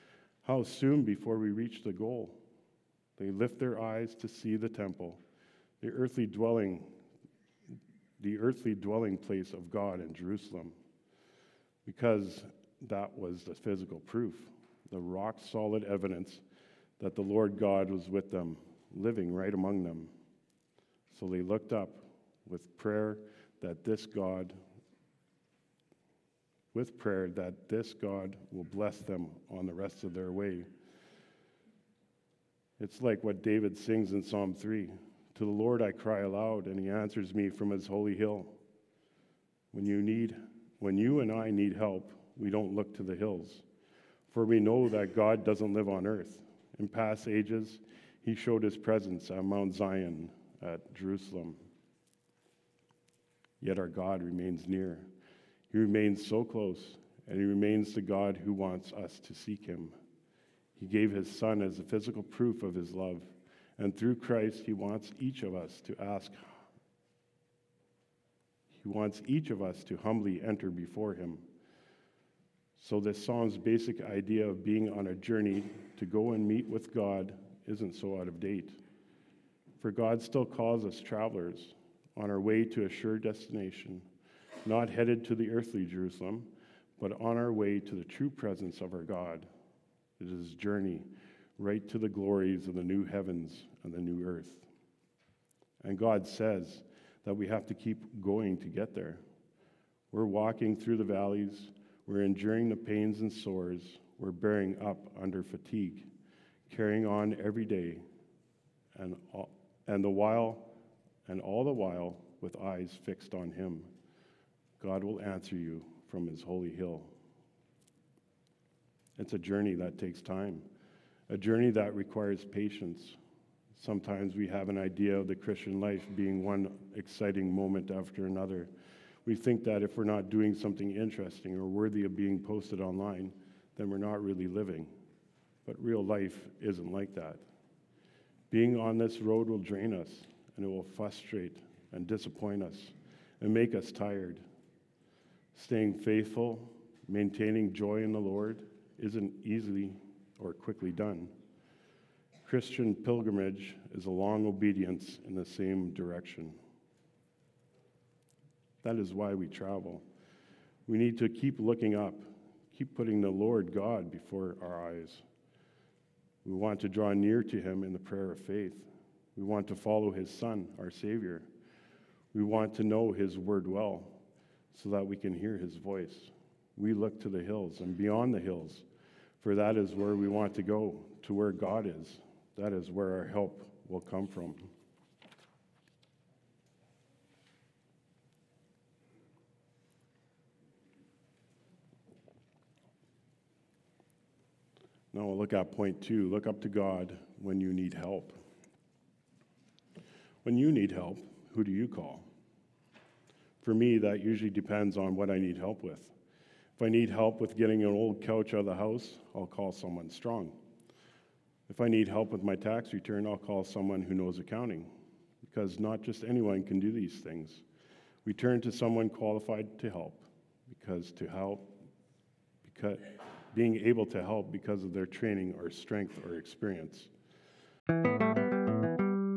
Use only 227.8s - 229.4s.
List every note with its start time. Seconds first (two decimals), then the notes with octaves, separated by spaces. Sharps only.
227.89 E3
228.04 A2 B3
228.20 G3 A3
228.36 G3 B3
228.52 G3
228.67 A2
228.83 E3
228.99 G3